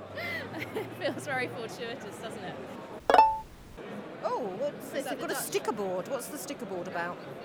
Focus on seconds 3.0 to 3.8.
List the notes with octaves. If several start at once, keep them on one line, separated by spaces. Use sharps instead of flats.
C#5 F#5 A5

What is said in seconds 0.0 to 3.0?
it feels very fortuitous, doesn't it?